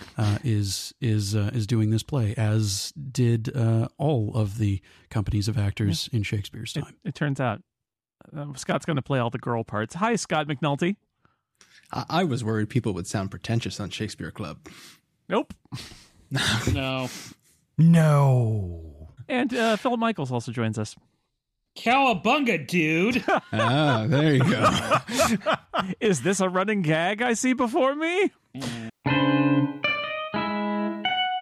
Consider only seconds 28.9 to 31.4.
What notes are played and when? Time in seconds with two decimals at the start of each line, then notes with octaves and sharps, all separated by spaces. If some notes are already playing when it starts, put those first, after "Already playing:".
29.06 C#3 D4 B4 C5
29.84 D5
30.04 D#5
30.34 G#3 E4 E5
31.05 F#5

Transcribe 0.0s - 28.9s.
uh, is is uh, is doing this play, as did uh, all of the companies of actors in Shakespeare's time. it turns out uh, Scott's going to play all the girl parts. Hi, Scott McNulty. I, I was worried people would sound pretentious on Shakespeare Club. Nope. no. No. And uh, Philip Michaels also joins us. Cowabunga, dude. ah, there you go. Is this a running gag I see before me?